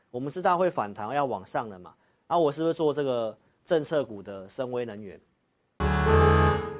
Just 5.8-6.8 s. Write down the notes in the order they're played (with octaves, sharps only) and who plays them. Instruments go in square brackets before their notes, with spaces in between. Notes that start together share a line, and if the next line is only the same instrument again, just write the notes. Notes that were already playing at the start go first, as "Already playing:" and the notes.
Already playing: [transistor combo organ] D2 F#3 [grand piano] G#4
[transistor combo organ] E2 D3 G#3 [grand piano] A4
[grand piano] G#4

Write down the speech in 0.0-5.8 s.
我们知道会反弹要往上的嘛。啊，我是不是做这个政策股的森崴能源？